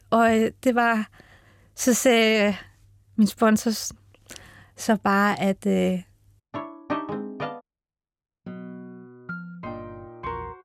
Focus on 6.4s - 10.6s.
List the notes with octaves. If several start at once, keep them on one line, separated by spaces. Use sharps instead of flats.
D4 E4 C#5
D4 D#4 G4 C#5 D#5 E5
G#3 C4
B3 D5 D#5 F5 A5
B2 F#3
F3 F6
G1 A#2 D4 D#4 G5 C6
A#1 E2 F#4 A#4 C5 C6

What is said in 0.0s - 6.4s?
Og øh, det var, så sagde øh, min sponsor så bare, at øh,